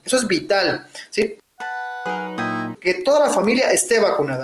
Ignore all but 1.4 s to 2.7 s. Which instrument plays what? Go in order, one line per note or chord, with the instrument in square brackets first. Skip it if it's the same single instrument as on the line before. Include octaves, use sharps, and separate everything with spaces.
[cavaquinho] B4 A5 [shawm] F#5
[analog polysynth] F#3 D#4 [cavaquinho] G#4 A#4 [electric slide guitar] B4
[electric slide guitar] A#2 [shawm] E4 [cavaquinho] D#5 G5 D#6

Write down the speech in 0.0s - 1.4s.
Eso es vital, ¿sí?